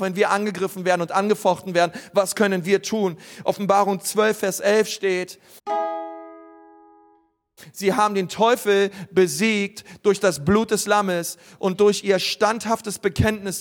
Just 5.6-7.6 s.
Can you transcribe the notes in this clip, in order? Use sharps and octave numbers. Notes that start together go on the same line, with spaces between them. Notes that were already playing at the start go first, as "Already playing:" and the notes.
E4 G#4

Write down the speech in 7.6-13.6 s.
sie haben den Teufel besiegt durch das Blut des Lammes und durch ihr standhaftes Bekenntnis